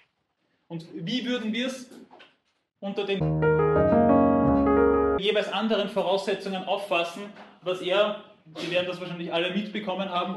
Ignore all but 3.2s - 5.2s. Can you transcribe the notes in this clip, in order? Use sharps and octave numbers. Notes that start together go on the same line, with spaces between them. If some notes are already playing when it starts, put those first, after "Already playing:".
Already playing: D#2 D#3
A#4
G#4
F#2 C#3 D#4
A#3
C#4
C#2 C#3
G#4
A#4
G#4